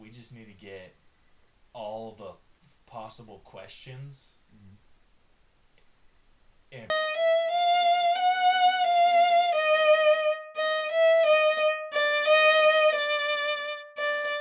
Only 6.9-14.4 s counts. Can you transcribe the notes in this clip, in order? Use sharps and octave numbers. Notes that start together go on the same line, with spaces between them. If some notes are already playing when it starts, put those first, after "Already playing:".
Already playing: D#5
E5
F5
F#5
F5
D#5
D#5
E5
D#5
D5
D#5
D5
D5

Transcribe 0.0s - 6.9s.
we just need to get all the possible questions Mhm. And